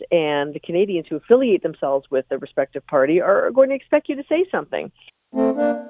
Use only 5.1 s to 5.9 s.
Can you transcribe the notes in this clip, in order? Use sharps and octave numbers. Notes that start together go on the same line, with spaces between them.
A3 C4
A#3 D4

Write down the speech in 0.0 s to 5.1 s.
and the Canadians who affiliate themselves with the respective party are going to expect you to say something.